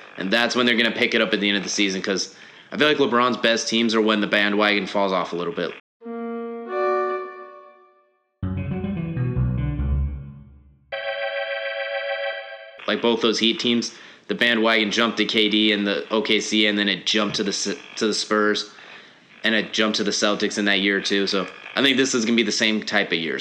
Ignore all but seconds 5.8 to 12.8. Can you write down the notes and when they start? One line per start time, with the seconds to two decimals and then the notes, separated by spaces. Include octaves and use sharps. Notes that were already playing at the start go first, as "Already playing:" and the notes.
6.03 A#3
6.67 F#4 D5
8.43 F#2
8.57 C#3
8.71 F#3
8.84 G3
8.97 E3
9.16 B2
9.36 B1
9.57 D3
9.78 C#2
10.92 C#5 E5 G5 G6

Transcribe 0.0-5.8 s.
and that's when they're going to pick it up at the end of the season because I feel like LeBron's best teams are when the bandwagon falls off a little bit.